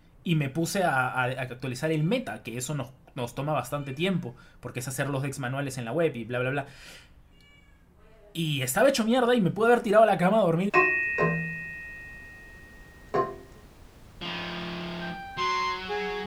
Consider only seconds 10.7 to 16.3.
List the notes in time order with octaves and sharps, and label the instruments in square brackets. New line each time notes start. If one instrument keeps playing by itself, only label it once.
[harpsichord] D#4 F4 F#4 [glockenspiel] A#6 D#7 E7
[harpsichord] E2 A#2 A#4
C3 B3 F4
[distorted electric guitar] F3 D#4
[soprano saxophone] G5
[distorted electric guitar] F#3 [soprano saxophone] C6
[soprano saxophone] G#4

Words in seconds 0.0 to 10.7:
y me puse a, actualizar el meta, que eso nos, nos, toma bastante tiempo, porque es hacer los decks manuales en la web y bla, bla, bla. Y estaba hecho mierda y me pude haber tirado a la cama a dormir y